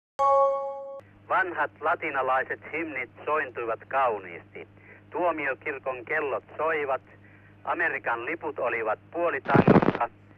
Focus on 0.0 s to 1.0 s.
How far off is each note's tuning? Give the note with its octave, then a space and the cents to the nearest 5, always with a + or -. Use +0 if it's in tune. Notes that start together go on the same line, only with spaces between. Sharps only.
C#5 -20 G#5 +0 C#6 +0